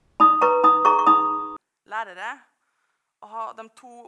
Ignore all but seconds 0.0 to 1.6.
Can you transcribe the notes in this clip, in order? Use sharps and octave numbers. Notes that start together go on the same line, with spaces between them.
D#4 B5 D#6
B4 A#5 C#6
D#4 B5 D#6
G#4 A#5 C#6
C#6
D#4 B5 D#6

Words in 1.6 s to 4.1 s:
lærere. Og de to